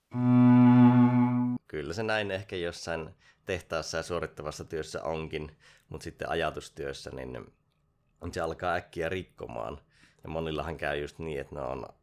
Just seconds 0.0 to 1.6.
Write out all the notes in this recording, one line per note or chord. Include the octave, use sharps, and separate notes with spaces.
B2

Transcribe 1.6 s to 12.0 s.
Kyllä se näin ehkä jossain tehtaassa ja suorittavassa työssä onkin, mutta sitten ajatustyössä niin se alkaa äkkiä rikkomaan. Ja monillahan käy just niin, että ne on